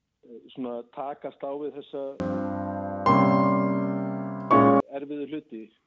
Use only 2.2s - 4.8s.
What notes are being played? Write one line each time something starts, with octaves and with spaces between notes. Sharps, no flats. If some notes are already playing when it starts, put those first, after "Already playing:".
Already playing: G2 F3 C4
C3 G3 A#3 C#4 C6
A#2 G#3 C#4 C#6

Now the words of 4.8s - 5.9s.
erfiðu hluti